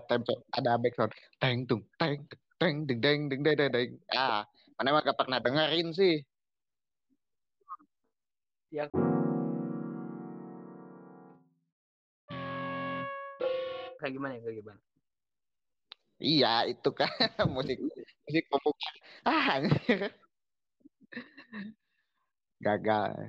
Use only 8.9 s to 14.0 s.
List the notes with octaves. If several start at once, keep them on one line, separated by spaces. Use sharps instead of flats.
D3 E3 F#3 A#3 C4
F2 C3 C#5
F4 F#4 B4 C5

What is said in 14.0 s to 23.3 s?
kayak gimana? Yang kayak gimana? Iya, itu kan musik musik pembuka. Ah, anjir. gagal.